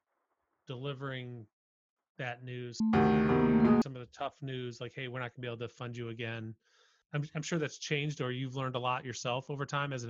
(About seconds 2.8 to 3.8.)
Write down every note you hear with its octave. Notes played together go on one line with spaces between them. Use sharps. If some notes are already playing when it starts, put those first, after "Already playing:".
Already playing: A3
D2 C3 D#3
D2 C3 D#3 B3
A#3
A3
B2 G#3 A#3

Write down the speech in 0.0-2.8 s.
delivering that news?